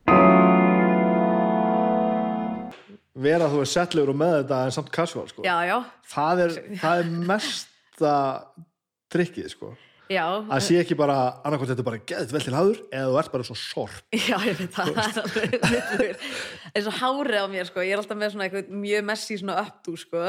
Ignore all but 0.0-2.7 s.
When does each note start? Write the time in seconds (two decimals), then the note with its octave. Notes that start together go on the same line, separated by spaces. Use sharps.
0.08 E3 F#3 A3 B3 C#4 E4 F4 D#6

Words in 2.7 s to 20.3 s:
Vera, þú veist, settlegur og með þetta en samt casual, sko. Já, já, það er, það er mesta trikkið, sko já, að sé ekki bara, annarkvæmt þetta er bara geðið vel til haður eða þú ert bara svo sorp. Já, ég veit það. Það er alveg eins og hárið á mér, sko, ég er alltaf með svona eitthvað mjög messi svona uppdú, sko.